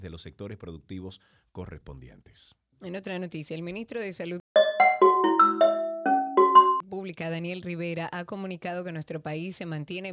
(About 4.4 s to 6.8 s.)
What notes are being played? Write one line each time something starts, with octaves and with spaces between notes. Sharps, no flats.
D#5
F#5
F#4
E4
E6
E5
C#4
F#4
C6